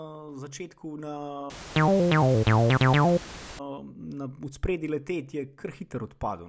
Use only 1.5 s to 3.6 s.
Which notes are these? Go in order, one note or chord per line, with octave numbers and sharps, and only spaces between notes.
D#3
G3
F3
D#3
C3
A2
A2
A#2
C3
C3
D3
F3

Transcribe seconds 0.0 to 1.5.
začetku, na,